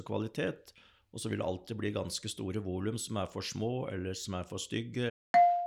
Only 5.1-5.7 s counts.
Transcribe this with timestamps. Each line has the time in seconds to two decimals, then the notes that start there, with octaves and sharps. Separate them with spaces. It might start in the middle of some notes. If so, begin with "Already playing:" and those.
5.34 F5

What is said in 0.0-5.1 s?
og kvalitet. Og så vil det alltid bli ganske store volum som er for små, eller som er for stygge,